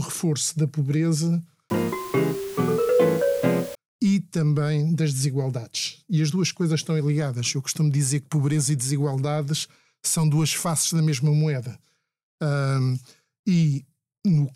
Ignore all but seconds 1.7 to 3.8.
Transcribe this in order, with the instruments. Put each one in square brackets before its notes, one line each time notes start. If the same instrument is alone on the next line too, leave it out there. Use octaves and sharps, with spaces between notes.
[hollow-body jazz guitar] G#2 F3 A#3 D#4 [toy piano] F4
[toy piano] F#4
[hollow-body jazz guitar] C#3 E3 G#3 [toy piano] G4
[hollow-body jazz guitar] E2 B2 F#3 [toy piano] G#4
[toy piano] A4
A#4
B4
[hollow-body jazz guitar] G2 E3 A3 C#4 F4
[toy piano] C#5
[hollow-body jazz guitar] C3 F3 G#3 B3 [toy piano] D5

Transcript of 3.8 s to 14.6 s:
e também das desigualdades. E as duas coisas estão ligadas. Eu costumo dizer que pobreza e desigualdades são duas faces da mesma moeda. Uh, e no